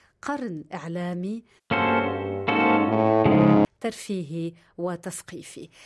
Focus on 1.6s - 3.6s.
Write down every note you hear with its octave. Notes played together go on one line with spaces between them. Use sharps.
G2 A#3 C#4 F#4 A4 C5
G#2 A#3 C#4 F#4 A4 C5
A2
G#2 C#3 F3 G#3 C#4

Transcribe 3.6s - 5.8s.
ترفيهي وتثقيفي